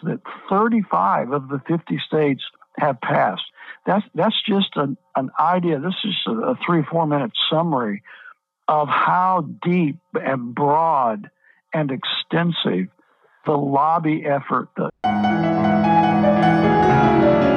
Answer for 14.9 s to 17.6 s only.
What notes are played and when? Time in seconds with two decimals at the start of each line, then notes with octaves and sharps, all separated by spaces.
15.04 G#2 F#5
15.24 F#5
15.30 E3
15.43 E5
15.57 G#2
15.64 F#5
15.84 E3 G#5
16.03 F#5
16.10 G#2
16.23 D5
16.36 E3
16.42 F#5
16.63 D2 G#4
16.82 F#4
16.89 C#3
17.03 E4
17.16 F#3
17.22 D4
17.42 C#4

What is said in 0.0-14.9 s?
that 35 of the 50 states have passed. That's that's just an, an idea. This is a, a three four minute summary of how deep and broad and extensive the lobby effort, the